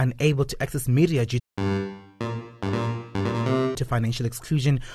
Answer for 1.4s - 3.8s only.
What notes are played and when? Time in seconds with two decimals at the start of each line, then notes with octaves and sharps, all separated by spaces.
1.58 G2
2.21 A#2
2.63 G2
2.73 A#2
3.15 G2
3.25 A#2
3.35 A#2
3.46 C3